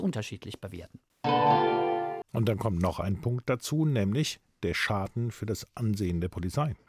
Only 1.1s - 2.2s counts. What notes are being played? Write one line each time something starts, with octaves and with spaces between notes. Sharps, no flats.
D3 A4 B4
F4 G4